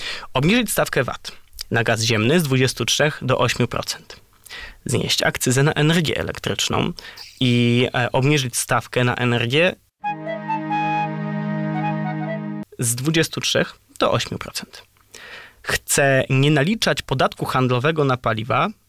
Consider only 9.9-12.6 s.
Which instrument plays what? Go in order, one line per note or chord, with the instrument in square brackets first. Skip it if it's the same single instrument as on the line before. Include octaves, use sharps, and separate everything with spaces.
[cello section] D#3 G#3 D#4 [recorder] G#5
[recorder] E5
A5
G#5
F#5
G#5
F#5
F#5
E5